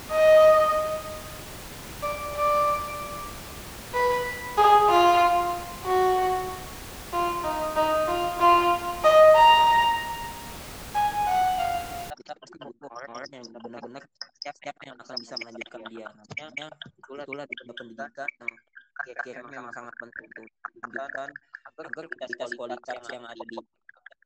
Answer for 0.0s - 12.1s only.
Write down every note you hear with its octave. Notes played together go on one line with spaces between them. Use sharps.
D#5
D5
D5
B4
G#4
F4
F#4
F4
D#4
D#4
F4
F4
D#5
A#5
G#5
F#5
F5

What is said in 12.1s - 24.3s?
kita pasti butuh orang yang benar-benar siapa yang akan bisa melanjutkan dia. Namanya itulah itulah di dunia pendidikan yang kira-kira memang sangat penting untuk agar kualitas kualitas yang ada di